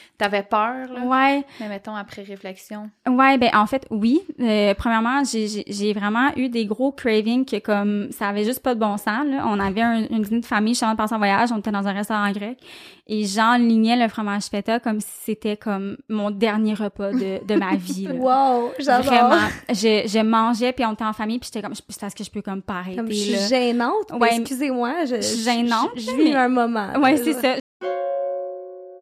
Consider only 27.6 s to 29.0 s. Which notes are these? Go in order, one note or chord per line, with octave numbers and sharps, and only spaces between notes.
F#4 C5 C#5 F5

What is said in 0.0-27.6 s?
t'avais peur, là? Ouais, Mais mettons, après réflexion. ouais, ben en fait oui. Euh, premièrement, j'ai- vraiment eu des gros cravings que comme ça avait juste pas de bon sens. Là. On avait un, une dîner de famille, je suis en en voyage, on était dans un restaurant grec et j'enlignais le fromage feta comme si c'était comme mon dernier repas de, de ma vie. là. Wow, j'adore. Vraiment, je, je mangeais puis on était en famille puis j'étais comme, je- parce que je peux comme pas arrêter Comme je suis là. gênante. mais Ouais, excusez-moi, je, je suis gênante, Je, je vis mais- un moment. Ouais, c'est ça.